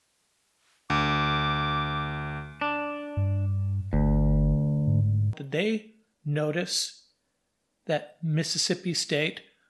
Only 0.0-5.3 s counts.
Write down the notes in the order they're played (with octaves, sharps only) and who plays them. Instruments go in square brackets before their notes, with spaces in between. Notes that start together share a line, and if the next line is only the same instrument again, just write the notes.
[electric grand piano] D2 [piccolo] D6
[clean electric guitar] D4
[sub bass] G2
[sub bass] G1 [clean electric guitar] D2
[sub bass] G#2